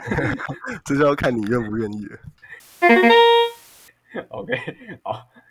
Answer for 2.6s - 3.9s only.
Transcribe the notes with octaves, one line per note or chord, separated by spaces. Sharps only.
F4
A#3
F#4
A#3
A#4